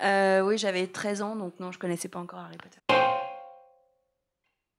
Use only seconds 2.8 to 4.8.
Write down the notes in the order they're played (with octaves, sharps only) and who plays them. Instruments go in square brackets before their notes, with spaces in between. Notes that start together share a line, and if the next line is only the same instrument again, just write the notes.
[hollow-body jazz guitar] C5 C#5 F5 G5 G#5 C6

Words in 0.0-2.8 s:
Euh, oui, j'avais 13 ans, donc non, je connaissais pas encore Harry Potter.